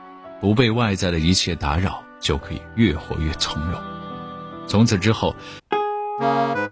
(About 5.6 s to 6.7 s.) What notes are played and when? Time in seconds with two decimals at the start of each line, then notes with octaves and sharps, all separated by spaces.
5.72 G#4
6.20 C#3 A#3
6.54 G#2 B4